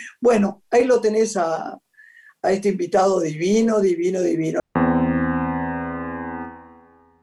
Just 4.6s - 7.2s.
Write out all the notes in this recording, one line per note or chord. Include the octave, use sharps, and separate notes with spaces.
E2 C4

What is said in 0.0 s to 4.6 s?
Bueno, ahí lo tenés a, a este invitado divino, divino, divino.